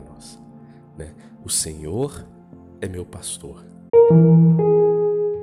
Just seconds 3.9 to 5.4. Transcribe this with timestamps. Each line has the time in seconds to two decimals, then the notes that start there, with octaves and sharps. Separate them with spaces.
3.93 A#4
4.10 E3
4.59 G#4